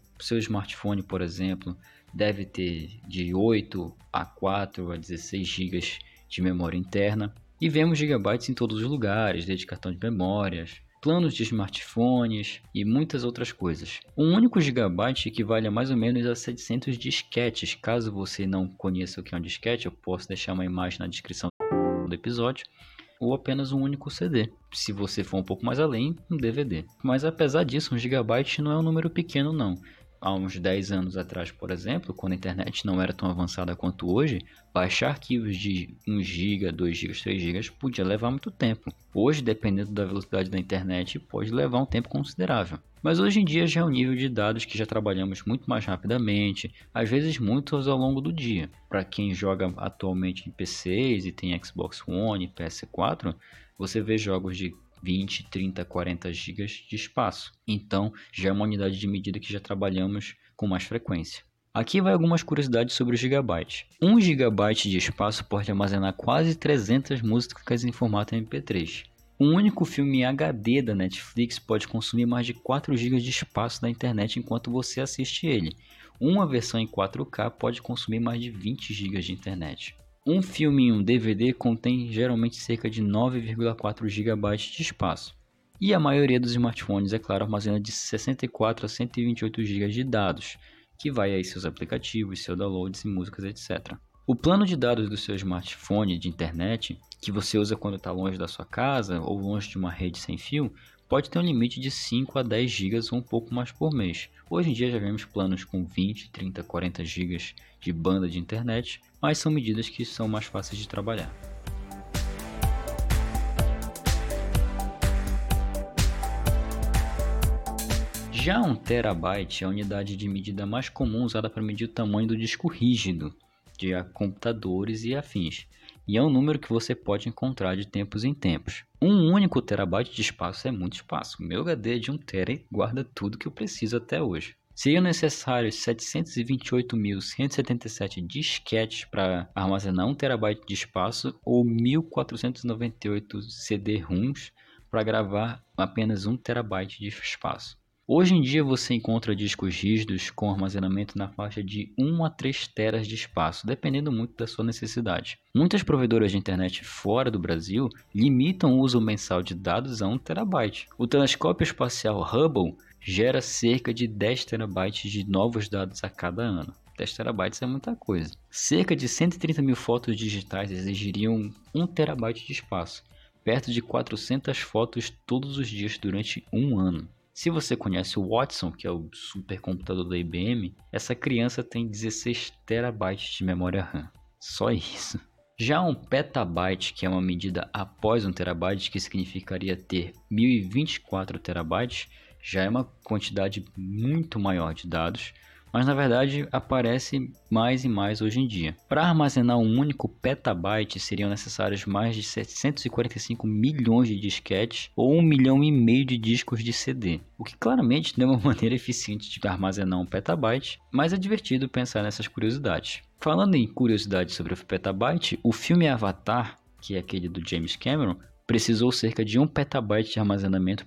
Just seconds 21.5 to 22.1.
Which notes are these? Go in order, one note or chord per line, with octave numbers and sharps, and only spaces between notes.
A4
F2 D3 F3 G4
C4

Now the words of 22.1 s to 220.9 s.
do episódio ou apenas um único CD. Se você for um pouco mais além, um DVD. Mas apesar disso, um gigabyte não é um número pequeno não há uns 10 anos atrás, por exemplo, quando a internet não era tão avançada quanto hoje, baixar arquivos de 1 GB, 2 GB, 3 GB podia levar muito tempo. Hoje, dependendo da velocidade da internet, pode levar um tempo considerável. Mas hoje em dia já é um nível de dados que já trabalhamos muito mais rapidamente, às vezes muitos ao longo do dia. Para quem joga atualmente em PCs e tem Xbox One e PS4, você vê jogos de 20, 30, 40 GB de espaço. Então, já é uma unidade de medida que já trabalhamos com mais frequência. Aqui vai algumas curiosidades sobre o gigabyte. 1 GB de espaço pode armazenar quase 300 músicas em formato MP3. Um único filme HD da Netflix pode consumir mais de 4 GB de espaço da internet enquanto você assiste ele. Uma versão em 4K pode consumir mais de 20 GB de internet. Um filme em um DVD contém geralmente cerca de 9,4 GB de espaço. E a maioria dos smartphones, é claro, armazena de 64 a 128 GB de dados, que vai aí seus aplicativos, seus downloads e músicas, etc. O plano de dados do seu smartphone de internet, que você usa quando está longe da sua casa ou longe de uma rede sem fio, pode ter um limite de 5 a 10 GB ou um pouco mais por mês. Hoje em dia já vemos planos com 20, 30, 40 GB de banda de internet, mas são medidas que são mais fáceis de trabalhar. Já 1 terabyte é a unidade de medida mais comum usada para medir o tamanho do disco rígido de computadores e afins, e é um número que você pode encontrar de tempos em tempos. Um único terabyte de espaço é muito espaço. Meu HD é de 1 tera guarda tudo que eu preciso até hoje. Seriam necessários 728.177 disquetes para armazenar 1 terabyte de espaço ou 1.498 CD-ROMs para gravar apenas 1 terabyte de espaço. Hoje em dia você encontra discos rígidos com armazenamento na faixa de 1 a 3 teras de espaço, dependendo muito da sua necessidade. Muitas provedoras de internet fora do Brasil limitam o uso mensal de dados a 1 terabyte. O telescópio espacial Hubble gera cerca de 10 terabytes de novos dados a cada ano. 10 terabytes é muita coisa. Cerca de 130 mil fotos digitais exigiriam 1 terabyte de espaço, perto de 400 fotos todos os dias durante um ano. Se você conhece o Watson, que é o supercomputador da IBM, essa criança tem 16 terabytes de memória RAM. Só isso. Já um petabyte, que é uma medida após um terabyte, que significaria ter 1024 terabytes, já é uma quantidade muito maior de dados, mas na verdade aparece mais e mais hoje em dia. Para armazenar um único petabyte seriam necessários mais de 745 milhões de disquetes ou um milhão e meio de discos de CD, o que claramente não é uma maneira eficiente de armazenar um petabyte, mas é divertido pensar nessas curiosidades. Falando em curiosidades sobre o petabyte, o filme Avatar, que é aquele do James Cameron, precisou cerca de 1 petabyte de armazenamento